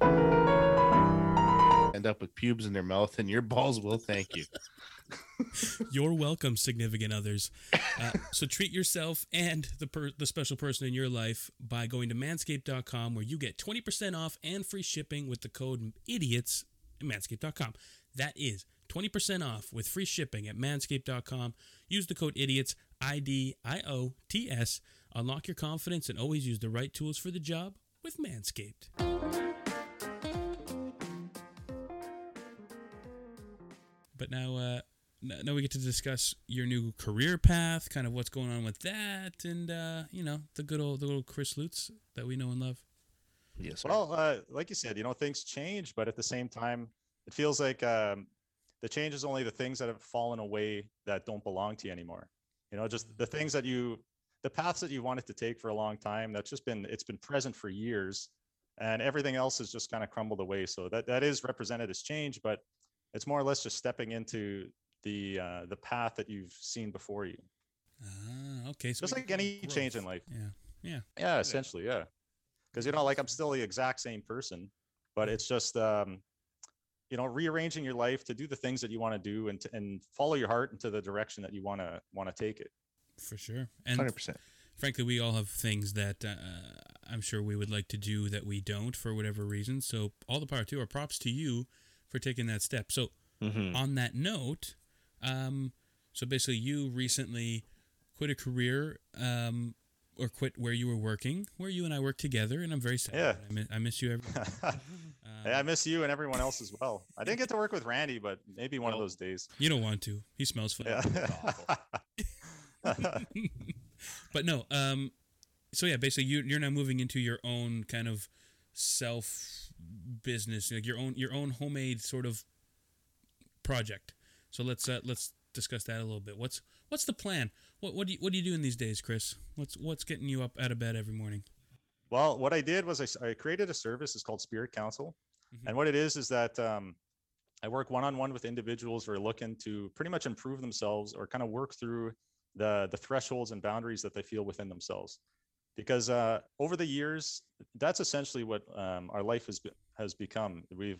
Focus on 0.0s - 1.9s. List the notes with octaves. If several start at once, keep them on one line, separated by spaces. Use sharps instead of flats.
D2 C#3 E3 B4
A#4
A#4
C#5
C#5
B5
G2 E3 B5
A#5
B5
B5
A#5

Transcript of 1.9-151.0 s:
end up with pubes in their mouth, and your balls will thank you. You're welcome, significant others. Uh, so treat yourself and the per- the special person in your life by going to manscaped.com where you get 20% off and free shipping with the code IDIOTS at manscaped.com. That is 20% off with free shipping at manscaped.com. Use the code IDIOTS, I D I O T S. Unlock your confidence and always use the right tools for the job with Manscaped. But now, uh, now we get to discuss your new career path, kind of what's going on with that, and uh, you know the good old the little Chris Lutz that we know and love. Yes, sir. Well, uh, like you said, you know, things change, but at the same time, it feels like um, the change is only the things that have fallen away that don't belong to you anymore. You know, just the things that you, the paths that you wanted to take for a long time. That's just been it's been present for years, and everything else has just kind of crumbled away. So that that is represented as change, but it's more or less just stepping into the uh, the path that you've seen before you. Ah, okay. So Just like any growth. change in life. Yeah, yeah. Yeah, essentially, yeah. because you know like i'm still the exact same person but it's just um you know rearranging your life to do the things that you want to do and to, and follow your heart into the direction that you want to want to take it for sure and 100%. frankly we all have things that uh, i'm sure we would like to do that we don't for whatever reason so all the power to or props to you for taking that step so Mhm. on that note um so basically you recently quit a career um or quit where you were working where you and i worked together and i'm very sad Yeah. i miss, I miss you every Hey, i miss you and everyone else as well. I didn't get to work with randy but maybe one of those days. you don't want to. He smells funny. Yeah. But no um so yeah basically you, you're now moving into your own kind of self business like your own your own homemade sort of project. So let's uh, let's discuss that a little bit. What's what's the plan? What what do you what are you doing these days chris? What's what's getting you up out of bed every morning? Well, what I did was I created a service. It's called Spirit Council, and what it is is that um, I work one on one with individuals who are looking to pretty much improve themselves or kind of work through the the thresholds and boundaries that they feel within themselves. Because uh, over the years, that's essentially what um, our life has be- has become. We've